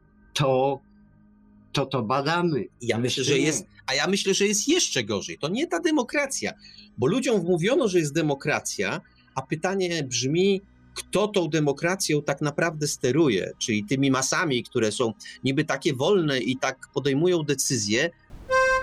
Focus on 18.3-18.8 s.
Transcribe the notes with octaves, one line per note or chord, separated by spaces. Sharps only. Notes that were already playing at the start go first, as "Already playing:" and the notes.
C5